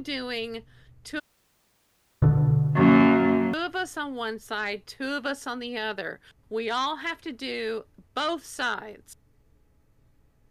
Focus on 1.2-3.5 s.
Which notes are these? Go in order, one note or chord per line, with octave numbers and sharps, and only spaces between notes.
B2 D3
F#2 A#3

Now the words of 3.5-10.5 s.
of us on one side, two of us on the other. We all have to do both sides.